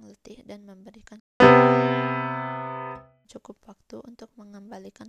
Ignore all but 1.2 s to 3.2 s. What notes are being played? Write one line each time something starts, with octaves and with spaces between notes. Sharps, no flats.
C3 B3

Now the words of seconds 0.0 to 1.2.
letih dan memberikan